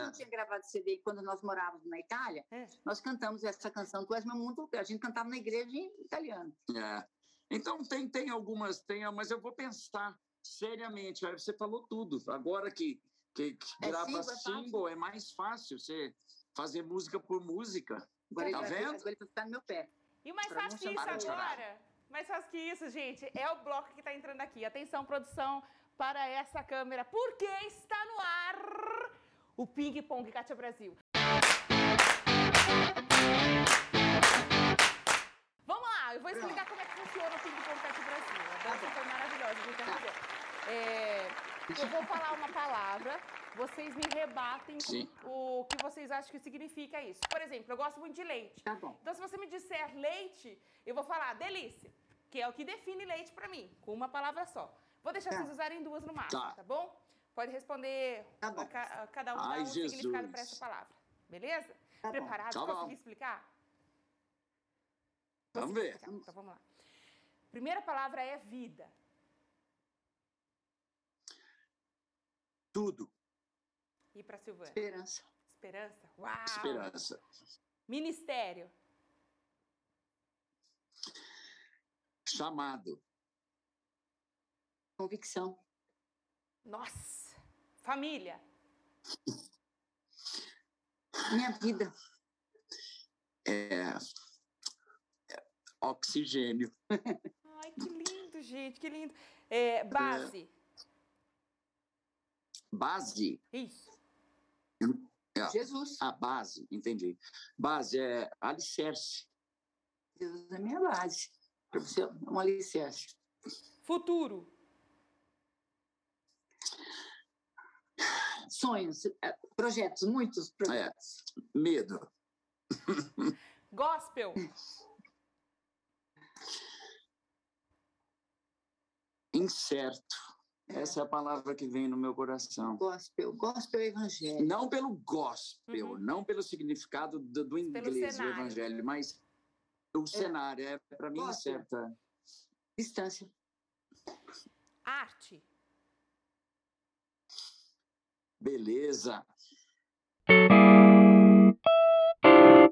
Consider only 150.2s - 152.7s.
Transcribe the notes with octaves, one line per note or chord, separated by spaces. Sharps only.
F#3 A4
G3 A#3 E4 G#4
E5
D4 E4 F4 G4 C5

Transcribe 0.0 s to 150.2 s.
não tinha gravado CD quando nós morávamos na Itália. É. Nós cantamos essa canção, Tu és meu mundo, a gente cantava na igreja em italiano. É. Então tem, tem algumas, tem, mas eu vou pensar seriamente. Aí você falou tudo. Agora que, que, que é grava single, é, é, mais fácil você fazer música por música. Agora tá vendo? Agora ele ficar no meu pé. E mais fácil que isso agora, mais fácil que isso, gente, é o bloco que está entrando aqui. Atenção, produção, para essa câmera, porque está no ar o Ping Pong Cátia Brasil. Vamos lá, eu vou explicar como é que funciona o Ping Pong Cátia Brasil. A dança foi maravilhosa, gente. Tá. É, eu vou falar uma palavra, vocês me rebatem Sim. o que vocês acham que significa isso. Por exemplo, eu gosto muito de leite. Tá bom. Então, se você me disser leite, eu vou falar delícia, que é o que define leite para mim, com uma palavra só. Vou deixar tá. vocês usarem duas no máximo, tá, tá bom? Pode responder tá bom. A, cada um Ai, dá um Jesus. significado para essa palavra. Beleza? Tá Preparado? Tá Consegui explicar? Vamos ver. Então vamos lá. Primeira palavra é vida. Tudo. E para Silvana? Esperança. Esperança? Uau! Esperança. Ministério. Chamado. Convicção. Nossa! Família. Minha vida. É, é, oxigênio. Ai, que lindo, gente, que lindo. É, base. Base. Isso. É, Jesus. a base, entendi. Base é alicerce. Jesus é minha base. Para você, um alicerce. Futuro. Sonhos, é, projetos, muitos projetos. Medo. Gospel. Incerto. Essa é a palavra que vem no meu coração. Gospel, gospel é evangelho. Não pelo gospel, Uhum. não pelo significado do, do inglês do evangelho, mas o cenário é para mim Gospel. incerta. Distância. Arte. Beleza.